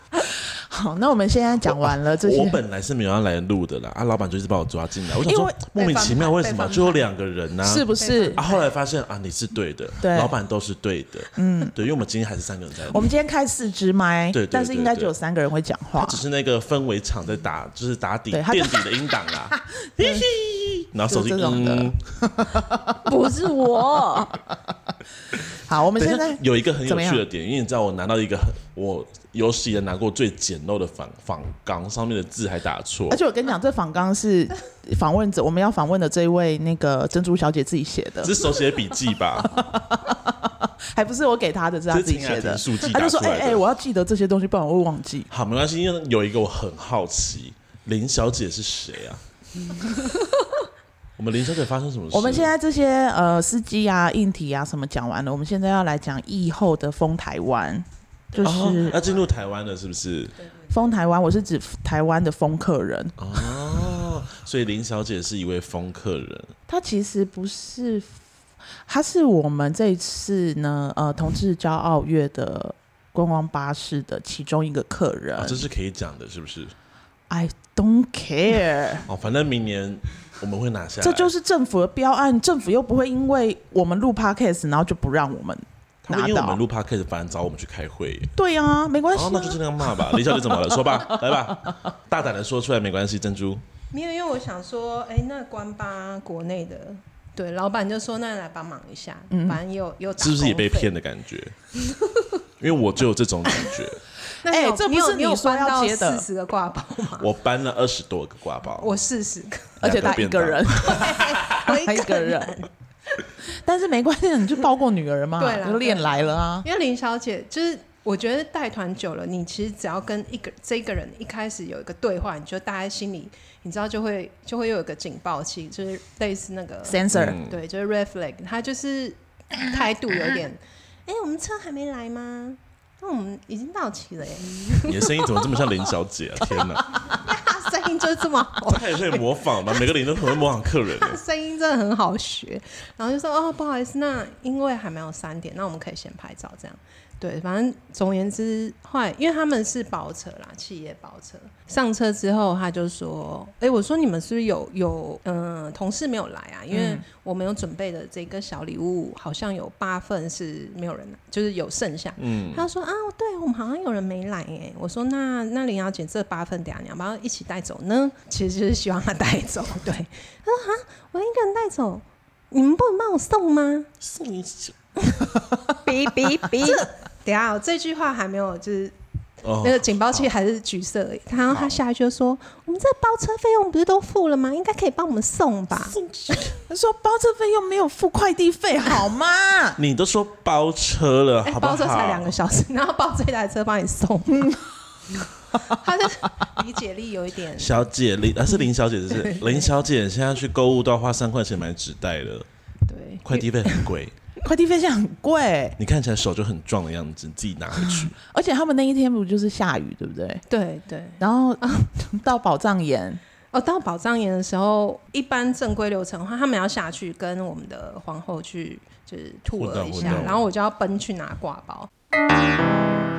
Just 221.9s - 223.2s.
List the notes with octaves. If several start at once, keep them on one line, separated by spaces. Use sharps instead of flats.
D4 D#5 B6 C7
D#2
G2 C3 E3 G#3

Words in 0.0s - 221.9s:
好，那我们现在讲完了这些。我本来是没有要来录的啦，啊，老板就一直把我抓进来。我想说莫名其妙，为什么就有两个人呢？是不是？啊，后来发现啊，你是对的，对，老板都是对的，嗯，对，因为我们今天还是三个人在录。我们今天开四支麦，对，但是应该只有三个人会讲话。只是那个氛围场在打，就是打底垫底的音档啦。然后手机嗯，不是我。好，我们现在有一个很有趣的点，因为你知道我拿到一个很我。有史以来拿过最简陋的仿仿纲，上面的字还打错。而且我跟你讲，这仿纲是访问者我们要访问的这一位那个珍珠小姐自己写的，这是手写笔记吧？还不是我给她的，是她自己写的。她就说：“哎、欸、哎、欸，我要记得这些东西，不然我会忘记。”好，没关系。因为有一个我很好奇，林小姐是谁啊？我们林小姐发生什么事？我们现在这些呃司机啊、硬体啊什么讲完了，我们现在要来讲疫后的封台湾。就是要进入台湾了，是不是？封台湾，我是指台湾的封客人哦。所以林小姐是一位封客人。她其实不是，她是我们这一次呢，呃，同志骄傲月的观光巴士的其中一个客人。这是可以讲的，是不是？？I。don't care。哦，反正明年我们会拿下。这就是政府的标案，政府又不会因为我们录 podcast，然后就不让我们 拿到。因为我们录 podcast，反而找我们去开会。对啊，没关系、啊哦，那就这样骂吧。李小姐怎么了？说吧，来吧，大胆的说出来，没关系。珍珠，没有，因为我想说，哎，那关八国内的。对，老板就说：“那来帮忙一下，嗯、反正有有是不是也被骗的感觉？因为我就有这种感觉。哎、欸，这不是你说要接的四十个挂包吗？我搬了二十多个挂包，我四十个，而且他 一个人，我一个人。但是没关系，你就抱过女儿嘛，对，就练来了啊。因为林小姐就是。”我觉得带团久了，你其实只要跟一个这个人一开始有一个对话，你就大家心里 你知道就会就会有一个警报器，就是类似那个 sensor，对，就是 red flag，他就是 态度有点，哎、欸，我们车还没来吗？那我们已经到齐了耶。你的声音怎么这么像林小姐啊？天哪！声音就是这么好，他也可以模仿嘛？每个林都很会模仿客人， 声音真的很好学。然后就说哦，不好意思，那因为还没有三点，那我们可以先拍照这样。对，反正总而言之，后来因为他们是包车啦，企业包车。上车之后，他就说：“哎、欸，我说你们是不是有有嗯、呃、同事没有来啊？因为我们有准备的这个小礼物，好像有八份是没有人来，就是有剩下。”嗯，他说：“啊，对我们好像有人没来哎。”我说：“那那林小姐这八份，等下你要不要一起带走呢？”其实就是希望他带走。对，他说：“啊，我一个人带走，你们不能帮我送吗？”送你走，哔哔哔。等下，我这句话还没有，就是那个警报器还是橘色而已。然后他下去就说：“我们这包车费用不是都付了吗？应该可以帮我们送吧？”他说：“包车费用没有付快递费，好吗？”你都说包车了，好不好？包车才两个小时，然后包这台车帮你送。他的理解力有一点。小姐林，啊是林小姐，就是林小姐。现在去购物都要花三块钱买纸袋了，对，快递费很贵。快递费现在很贵，你看起来手就很壮的样子，你自己拿回去。而且他们那一天不就是下雨，对不对？对对。然后到宝藏岩，哦，到宝藏岩的时候，一般正规流程的话，他们要下去跟我们的皇后去就是吐了一下，然后我就要奔去拿挂包。